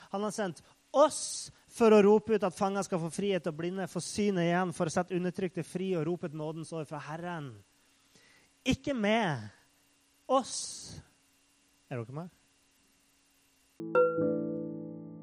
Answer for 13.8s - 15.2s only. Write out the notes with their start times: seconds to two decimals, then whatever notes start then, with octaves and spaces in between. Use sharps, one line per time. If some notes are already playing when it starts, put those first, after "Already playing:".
Already playing: E3 A3
13.95 B4
14.17 E3 A3 D4